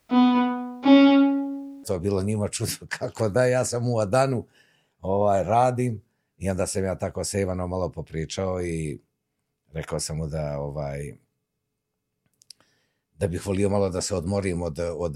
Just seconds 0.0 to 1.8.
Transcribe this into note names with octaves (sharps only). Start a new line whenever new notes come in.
B3
C#4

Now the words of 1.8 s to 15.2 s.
to bilo njima čudno kako da, ja sam u Adanu, ovaj, radim, i onda sam ja tako sa Ivanom malo popričao i rekao sam mu da ovaj da bih volio malo da se odmorim od, od